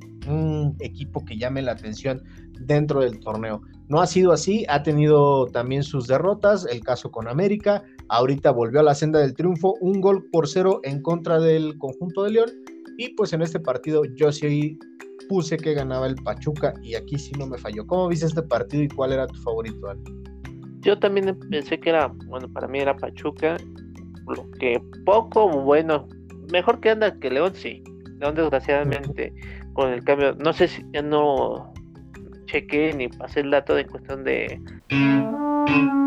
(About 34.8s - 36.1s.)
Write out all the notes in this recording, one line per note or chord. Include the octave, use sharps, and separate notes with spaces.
C#3 A3
D4
D3 C#4
C#4